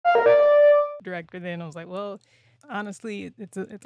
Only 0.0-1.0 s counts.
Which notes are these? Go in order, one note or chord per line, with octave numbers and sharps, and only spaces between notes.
F5
A#4
D5
D5